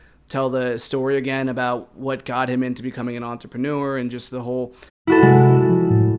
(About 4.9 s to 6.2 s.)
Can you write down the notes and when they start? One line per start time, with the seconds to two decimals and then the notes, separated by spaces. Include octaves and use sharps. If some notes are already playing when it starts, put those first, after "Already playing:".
5.07 E4 F#4 A4
5.22 C3 G#3
5.69 F3
5.90 A2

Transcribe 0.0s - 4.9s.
tell the story again about what got him into becoming an entrepreneur and just the whole